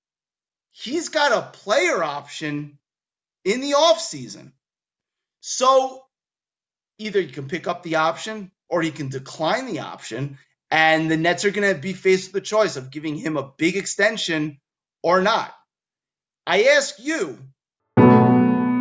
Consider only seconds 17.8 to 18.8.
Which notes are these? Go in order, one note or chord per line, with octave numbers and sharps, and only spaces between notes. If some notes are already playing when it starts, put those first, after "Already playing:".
B2 F#3 A3 B3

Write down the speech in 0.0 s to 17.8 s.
he's got a player option in the offseason. So either you can pick up the option or he can decline the option. And the Nets are going to be faced with the choice of giving him a big extension or not. I ask you,